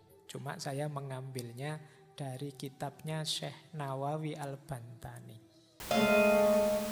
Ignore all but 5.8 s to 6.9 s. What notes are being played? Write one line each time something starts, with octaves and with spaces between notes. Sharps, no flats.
G#3 A3 D#5 F5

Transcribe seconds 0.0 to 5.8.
Cuma saya mengambilnya dari kitabnya Syekh Nawawi Al-Bantani.